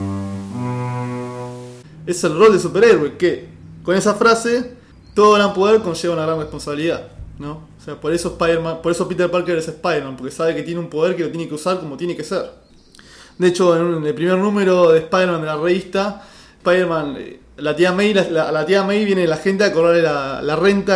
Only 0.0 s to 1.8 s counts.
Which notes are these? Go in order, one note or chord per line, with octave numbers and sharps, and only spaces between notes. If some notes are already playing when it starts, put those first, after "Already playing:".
Already playing: G2
B2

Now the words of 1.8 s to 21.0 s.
es el rol de superhéroe, que con esa frase todo gran poder conlleva una gran responsabilidad. ¿no? O sea, por eso, Spider por eso Peter Parker es Spider-Man, porque sabe que tiene un poder que lo tiene que usar como tiene que ser. De hecho, en el primer número de Spider-Man de la revista, Spider-Man, eh, la tía May, la, tía May viene la gente a cobrarle la, renta